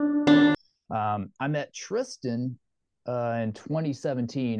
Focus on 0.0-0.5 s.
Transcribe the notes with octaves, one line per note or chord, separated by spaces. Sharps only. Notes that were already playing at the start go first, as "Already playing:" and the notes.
Already playing: D4
D4